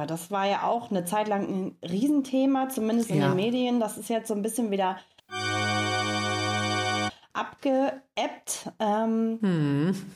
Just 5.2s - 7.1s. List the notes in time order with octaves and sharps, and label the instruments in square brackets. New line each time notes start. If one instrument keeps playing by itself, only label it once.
[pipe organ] G#2 F#4 F#5 D6 G6